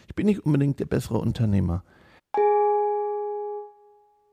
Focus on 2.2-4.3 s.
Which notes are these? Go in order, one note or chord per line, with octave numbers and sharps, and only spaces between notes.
G#4 G#5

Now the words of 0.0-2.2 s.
Ich bin nicht unbedingt der bessere Unternehmer.